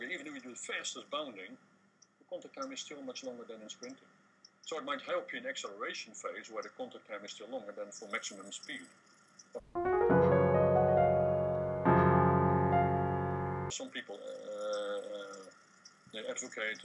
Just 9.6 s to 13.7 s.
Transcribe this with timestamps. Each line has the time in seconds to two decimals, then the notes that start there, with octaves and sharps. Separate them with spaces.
9.75 F4
9.85 F#4
9.93 G#4
10.01 A#4
10.09 F#2 C#3 F3 B4
10.32 C#5
10.54 D#5
10.75 F#5
10.88 D#5
10.97 F5
11.85 F#2 C#3 F3
12.72 F5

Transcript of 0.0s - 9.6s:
Even if you do the fastest bounding, the contact time is still much longer than in sprinting. So it might help you in acceleration phase where the contact time is still longer than for maximum speed. Or